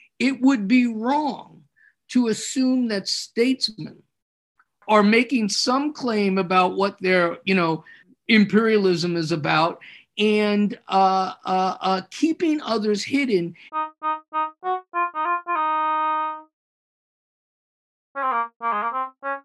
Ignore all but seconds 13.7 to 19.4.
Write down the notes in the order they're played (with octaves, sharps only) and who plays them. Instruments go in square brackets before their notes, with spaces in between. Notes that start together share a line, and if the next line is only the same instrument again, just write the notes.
[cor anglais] D#4
D#4
D#4
F#4
F4
D#4
F4
F4
D#4
C#4
C4
A#3
A#3
G#3
A#3
C4
C#4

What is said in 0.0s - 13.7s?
it would be wrong to assume that statesmen are making some claim about what their you know imperialism is about and uh, uh, uh, keeping others hidden